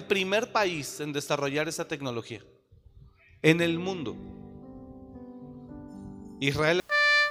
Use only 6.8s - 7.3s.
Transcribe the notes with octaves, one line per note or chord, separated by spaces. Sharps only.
D5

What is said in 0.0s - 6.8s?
primer país en desarrollar esa tecnología en el mundo. Israel